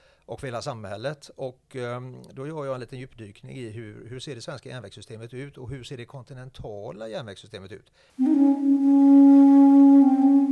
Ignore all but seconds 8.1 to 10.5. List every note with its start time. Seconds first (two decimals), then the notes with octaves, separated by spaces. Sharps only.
8.19 C4
8.26 D#4
8.34 C#4
8.64 C#4
8.79 C#4
10.02 C4
10.22 C#4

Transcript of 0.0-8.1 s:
och för hela samhället. Och ehm, då gör jag en liten djupdykning i hur, hur ser det svenska järnvägssystemet ut och hur ser det kontinentala järnvägssystemet ut?